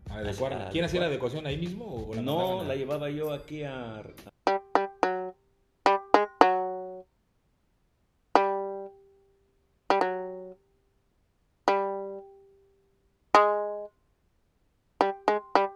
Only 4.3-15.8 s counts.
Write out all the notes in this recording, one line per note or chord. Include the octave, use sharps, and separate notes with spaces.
G3
G3
F#3
G3
G#3
F#3
G3
G3
F#3
G3
G#3
G3
G#3
G3